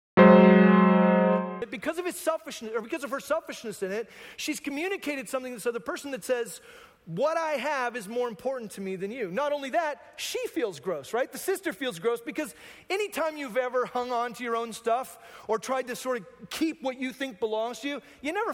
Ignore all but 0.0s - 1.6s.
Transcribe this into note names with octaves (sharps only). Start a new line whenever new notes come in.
F#3 G#3 C5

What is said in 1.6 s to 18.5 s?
it, because of his selfishness, or because of her selfishness in it, she's communicated something to this other person that says, what I have is more important to me than you. Not only that, she feels gross, right? The sister feels gross because anytime you've ever hung on to your own stuff or tried to sort of keep what you think belongs to you, you never